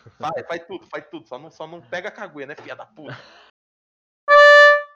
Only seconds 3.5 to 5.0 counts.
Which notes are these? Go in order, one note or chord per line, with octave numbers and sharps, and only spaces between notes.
D5